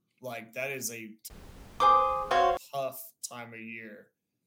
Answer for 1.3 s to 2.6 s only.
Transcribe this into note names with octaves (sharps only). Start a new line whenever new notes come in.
G#4 C5 D6
F#4 C5 C#5 F5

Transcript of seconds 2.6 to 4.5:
tough time of year